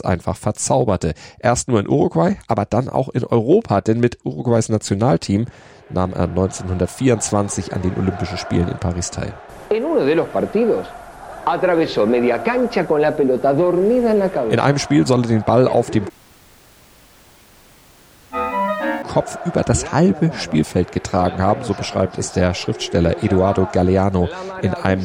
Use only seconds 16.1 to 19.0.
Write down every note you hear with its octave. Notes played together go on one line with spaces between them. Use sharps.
D2 C4 B4 E5 A5 D#6
G3 B5
D#5
A#3 B3 D4 D#4 C#5